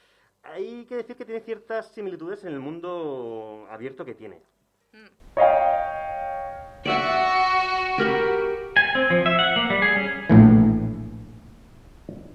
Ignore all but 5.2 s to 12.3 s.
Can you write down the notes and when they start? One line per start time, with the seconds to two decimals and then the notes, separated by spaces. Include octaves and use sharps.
5.37 C#5 D#5 F5 G5
6.85 F#4 D5 E5 F#5
7.98 G4 A#4 B5
8.77 G#5
8.95 C4
9.10 F3
9.26 E5
9.39 F#5
9.56 A#3
9.70 G3
9.82 G#4
9.96 C#4
10.30 A#1 A2 E3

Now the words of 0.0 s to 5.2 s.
Hay que decir que tiene ciertas similitudes en el mundo abierto que tiene. Mm.